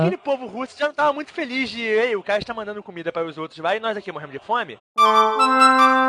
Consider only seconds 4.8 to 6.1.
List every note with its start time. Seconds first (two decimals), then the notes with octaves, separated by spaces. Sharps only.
4.98 A3 D6
5.05 C6
5.13 D6
5.38 C4 E6
5.59 E6
5.78 D6